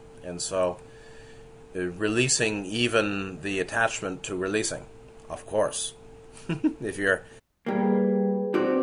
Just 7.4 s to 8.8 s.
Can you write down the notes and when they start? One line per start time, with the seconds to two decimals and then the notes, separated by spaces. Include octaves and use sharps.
7.66 G3 A#3 G#4 B4 G5
8.54 C4 F#4 G4 B4 C5 D5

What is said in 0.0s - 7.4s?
And so, uh, releasing even the attachment to releasing, of course. if you're